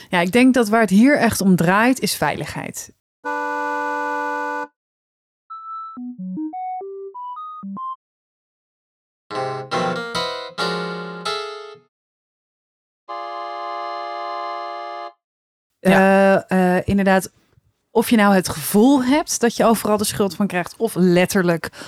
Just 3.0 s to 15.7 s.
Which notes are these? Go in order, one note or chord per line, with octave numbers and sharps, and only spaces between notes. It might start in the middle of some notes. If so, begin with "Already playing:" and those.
D4 B4
E6
B3
F#3
D#4
F#5
G4
B5
D#6
G3
C6
G#2 C3
B2 D#3 F3 F#3 A3 C4
A#3
E4 B4 C5 D#5 F5 F#5
F3 G#3 C#4 D4 F#4 A#4
G#4 A4 E5 F5 G#5
F4 G#4 D5 C6